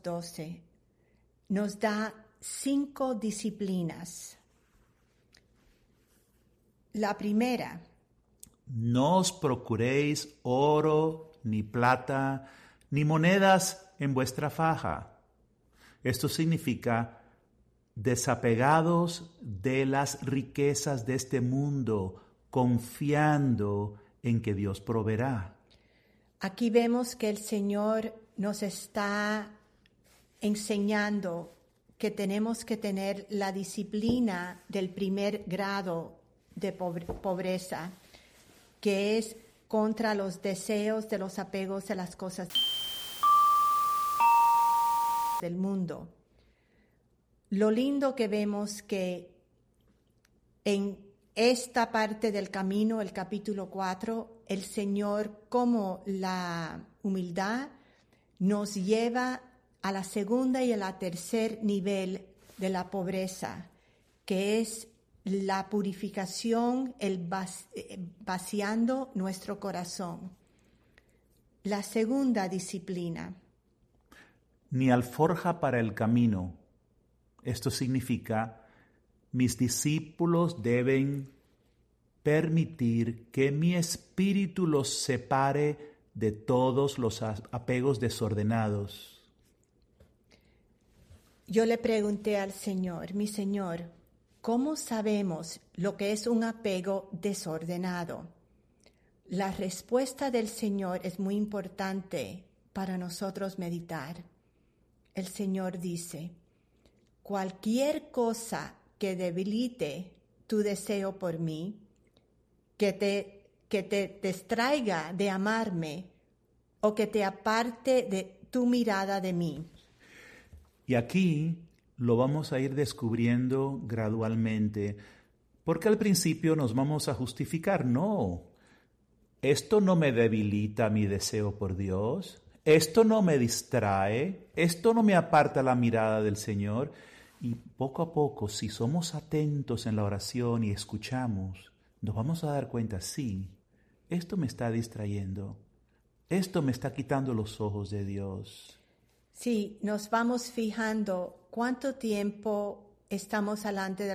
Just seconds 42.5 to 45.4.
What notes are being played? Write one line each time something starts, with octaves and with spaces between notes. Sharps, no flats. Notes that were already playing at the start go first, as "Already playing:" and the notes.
G7
D6
A#5